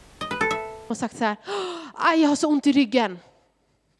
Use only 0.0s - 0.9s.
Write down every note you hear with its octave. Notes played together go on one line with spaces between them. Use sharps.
D#5
B4
A4
E5